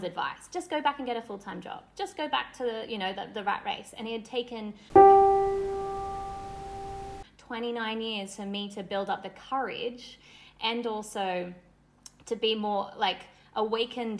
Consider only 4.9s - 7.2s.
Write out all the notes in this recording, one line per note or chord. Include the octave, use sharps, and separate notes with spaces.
G4